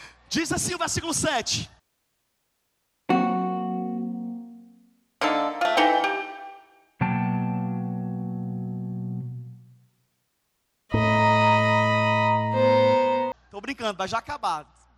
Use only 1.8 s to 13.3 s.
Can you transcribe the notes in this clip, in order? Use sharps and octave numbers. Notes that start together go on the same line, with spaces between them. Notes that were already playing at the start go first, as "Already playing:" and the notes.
F#3 A#3 C4 F#4
D3 A#3 D#4 A4
A3 F4
E3 D#4 A4 G5
G4
B2 F#3 A#3 G5 A5
A2 D#5 A#5 B5
B3 C5